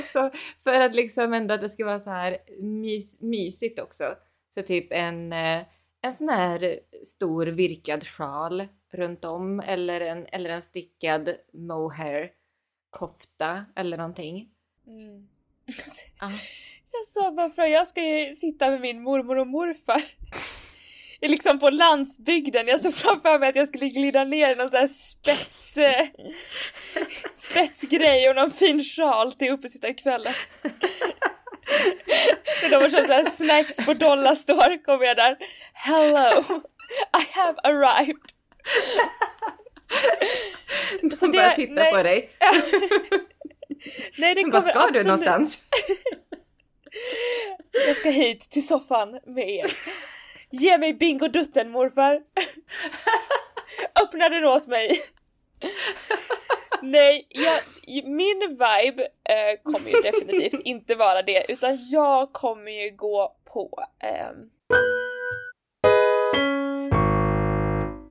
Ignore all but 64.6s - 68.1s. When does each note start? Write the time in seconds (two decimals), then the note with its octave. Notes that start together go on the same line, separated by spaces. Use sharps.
64.70 B4 F#6 G6
65.84 G#4 B4 D#5
66.33 C#4 B6 G7
66.91 G#1 C#6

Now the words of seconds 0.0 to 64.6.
så för att liksom ändå att det ska vara så här mys, mysigt också. Så typ en, eh, en sån här stor virkad sjal runt om eller en, eller en stickad mohair kofta eller någonting. Mm. Ja. Jag sa bara för jag ska ju sitta med min mormor och morfar. Liksom på landsbygden, jag såg framför mig att jag skulle glida ner i någon sån här spets... eh, spetsgrej och någon fin sjal till uppesittarkvällen. När de har köpt så här snacks på Dollarstore kommer jag där. Hello! I have arrived! De Så det- börjar titta nej. på dig. Nej det kommer ska du absolut... någonstans? Jag ska hit till soffan med er. Ge mig bingodutten morfar! Öppna den åt mig! Nej, jag, min vibe eh, kommer ju definitivt inte vara det utan jag kommer ju gå på eh,